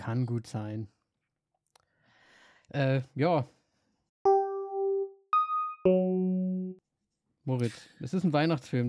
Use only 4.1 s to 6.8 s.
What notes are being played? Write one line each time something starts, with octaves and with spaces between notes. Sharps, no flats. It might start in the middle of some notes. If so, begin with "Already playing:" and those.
G4
D#6
F#3